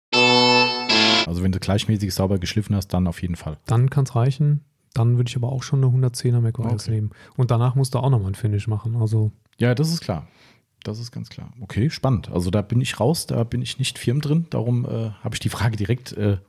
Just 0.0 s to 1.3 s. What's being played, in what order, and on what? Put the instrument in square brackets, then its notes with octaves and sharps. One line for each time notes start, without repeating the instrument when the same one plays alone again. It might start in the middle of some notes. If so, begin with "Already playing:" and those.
[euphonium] B2 [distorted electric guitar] A4
[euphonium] A2 [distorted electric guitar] E4 F4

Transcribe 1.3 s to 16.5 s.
Also wenn du gleichmäßig sauber geschliffen hast, dann auf jeden Fall. Dann kann es reichen. Dann würde ich aber auch schon eine 110er McGuire's Okay. nehmen. Und danach musst du auch nochmal ein Finish machen. Also Ja, das ist klar. Das ist ganz klar. Okay, spannend. Also da bin ich raus, da bin ich nicht firm drin. Darum äh, habe ich die Frage direkt äh,